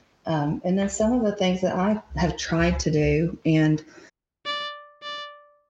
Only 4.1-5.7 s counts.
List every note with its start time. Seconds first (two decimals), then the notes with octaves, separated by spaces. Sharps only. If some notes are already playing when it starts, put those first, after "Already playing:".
4.46 D5
5.03 D5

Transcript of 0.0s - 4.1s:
Um, and then some of the things that I have tried to do, and